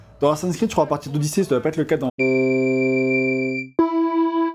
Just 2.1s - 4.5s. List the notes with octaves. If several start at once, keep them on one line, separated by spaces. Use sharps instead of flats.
C3 D7
E4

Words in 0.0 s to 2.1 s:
Dans Assassin's Creed, je crois à partir d'Odyssey, ça doit pas être le cas dans